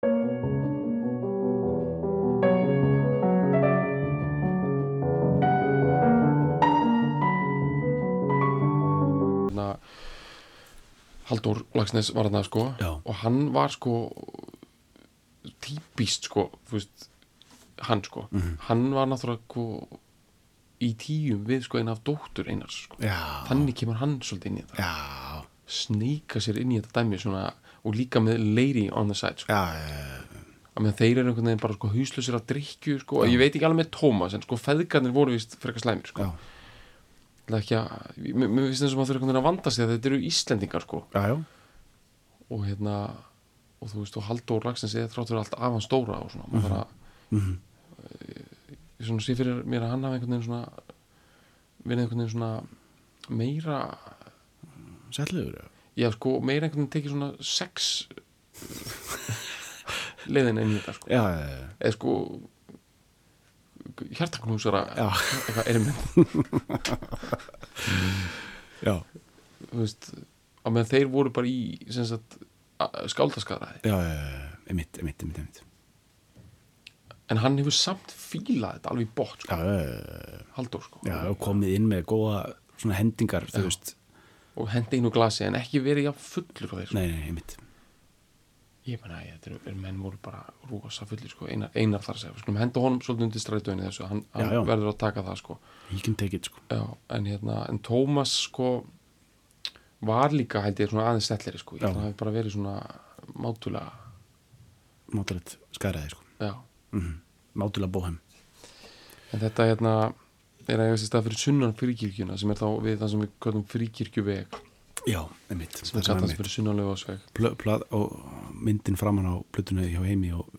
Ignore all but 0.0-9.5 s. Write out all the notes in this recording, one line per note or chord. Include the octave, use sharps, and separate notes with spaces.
A#3 C#5
B2
C#2
D4
A#3
B2
G3
B2
E2
E2
G3
B2
F#3 C#5
C#3
C#2
B3
F#3
C#3
E5
F#3 D5
C#3
D2
D2
F#3
C#3
C#3
E2
F#1
G3 F#5
C#3
E2
A#3
D3
E2
D4 A#5
A#3
D3
F#3 B5
C#3
D2
B3
F#3
C#3
B5
G3 C#6
D3
G2
C#4
G3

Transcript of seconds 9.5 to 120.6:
hérna Halldór Lagsnes var hann sko Já. og hann var sko típist sko veist, hann sko Mhm. hann var náttúrulega sko, í tíum við sko eina af dóttur einars sko. Þannig kemur hann svolítið inn í þetta Já. sneika sér inn í þetta dæmi svona, og líka með lady on the side sko. Að þeir eru einhvern veginn bara sko hauslausir að drikju sko, ég veit ekki alveg með Tómas en sko feðgarnir voru vist frekar slæmir sko Já, Er ekki að, mér finnst eins og maður þurfa einhvern veginn að vanda sig að þetta eru Íslendingar sko já, já. og hérna og þú veist og Halldór Lagsnes eða þráttur allt af hann stóra og svona, maður þarf að ég svona sé fyrir mér að hann hafa einhvern veginn svona verið einhvern veginn svona meira Sætliður, já. já sko, meira einhvern veginn tekið svona sex leiðin enn í þetta sko Já, já, já. eða sko hjartaknúsara eitthvað er mynd. Já, þú veist, á meðan þeir voru bara í skáldaskaraði. Já, einmitt, einmitt, einmitt. en hann hefur samt fílað þetta alveg bótt sko, Halldór sko. Já, og komið inn með góða svona hendingar, og hendi einu glasi en ekki verið jafn fullur á þeir sko. Nei, nei, einmitt. Ég menna, þetta eru er menn voru bara rosa fullir sko, einar, einar þar að segja, skulum henda honum svolítið undir strætóinu þessu, hann, hann Já, já. verður að taka það sko He can take it, sko. Já, en hérna, en Tómas sko var líka held ég svona aðeins stelleri sko, ég held að það hafi bara verið svona mátulega, Mátalegt skæraði, sko. já Mm Mátulega bóhem. en þetta hérna er að eiga sér stað fyrir sunnan fríkirkjuna sem er þá við það sem við kallum fríkirkjuveg Já, einmitt. sem er kallast fyrir sunnanlega Plö, plað, og myndin framan á plötunni hjá Heimi og